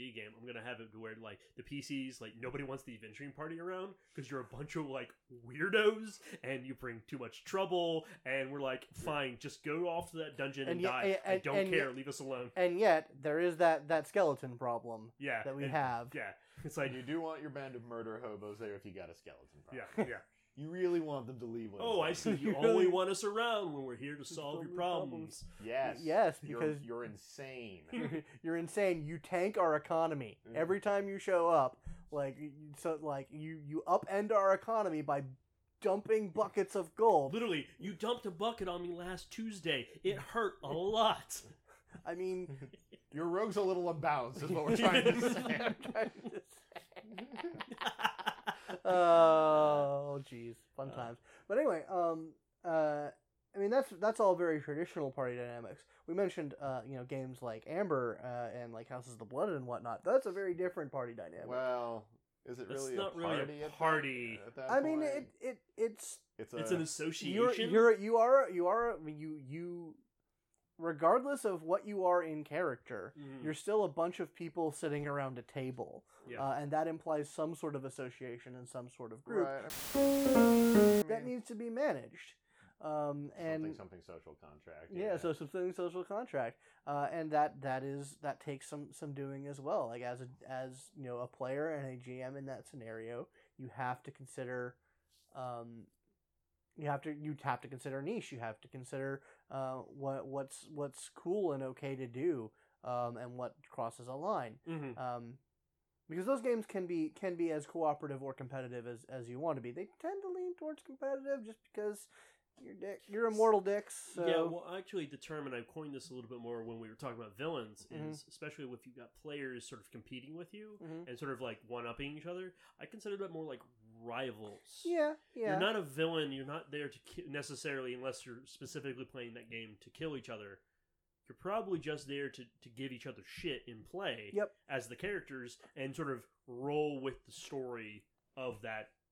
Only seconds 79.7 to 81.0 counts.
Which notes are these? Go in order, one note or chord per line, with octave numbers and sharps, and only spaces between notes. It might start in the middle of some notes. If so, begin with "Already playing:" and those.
C#4
C4
A#3
G#3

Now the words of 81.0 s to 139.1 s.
that needs to be managed um, and something something social contract. yeah, so something social contract, uh, and that that is that takes some some doing as well. Like as a as you know a player and a GM in that scenario, you have to consider, um, you have to you have to consider niche. You have to consider uh, what what's what's cool and okay to do, um, and what crosses a line. Mhm. Um, because those games can be can be as cooperative or competitive as, as you want to be. They tend to lean towards competitive just because you're dick, you're immortal dicks. So. Yeah, well, actually, the term, and I coined this a little bit more when we were talking about villains, Mhm. is especially if you've got players sort of competing with you Mhm. and sort of like one upping each other. I consider that more like rivals. Yeah, yeah. You're not a villain. You're not there to ki- necessarily, unless you're specifically playing that game to kill each other. You're probably just there to, to give each other shit in play Yep. as the characters and sort of roll with the story of that